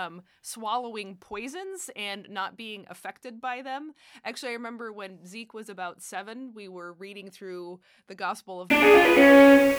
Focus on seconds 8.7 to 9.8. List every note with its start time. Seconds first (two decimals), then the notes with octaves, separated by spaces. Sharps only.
8.71 D4
8.82 G#4
8.94 F4
9.05 B4
9.17 C#4